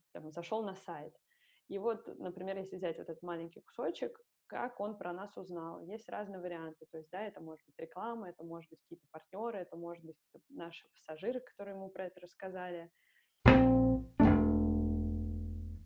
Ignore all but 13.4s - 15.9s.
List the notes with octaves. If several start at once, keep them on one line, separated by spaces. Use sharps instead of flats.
A#1 A#2 C#3 C4
E1 A2 A3 D4